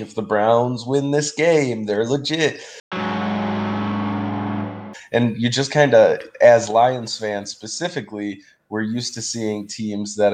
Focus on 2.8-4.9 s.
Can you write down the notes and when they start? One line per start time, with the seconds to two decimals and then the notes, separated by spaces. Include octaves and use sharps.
2.93 G#2 F#3